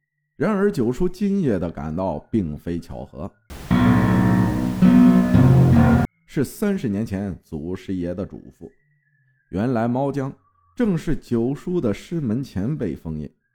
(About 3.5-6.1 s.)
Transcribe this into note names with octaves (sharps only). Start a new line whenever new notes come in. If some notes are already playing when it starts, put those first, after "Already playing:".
B1 A2
F#3 B3
F2 C3
D#1 A#3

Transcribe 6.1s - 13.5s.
是三十年前祖师爷的嘱咐。原来，猫江正是九叔的师门前辈封印。